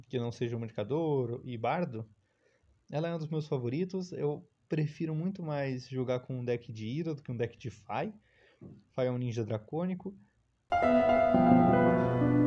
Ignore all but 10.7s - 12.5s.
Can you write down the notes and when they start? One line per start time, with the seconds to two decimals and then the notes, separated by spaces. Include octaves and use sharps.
10.72 F5
10.82 B3 E5
11.00 B3
11.09 F5
11.16 B3
11.34 F3 G5
11.46 F3 F5
11.59 E5
11.68 F3 B4
11.86 B2
12.03 B3
12.21 D4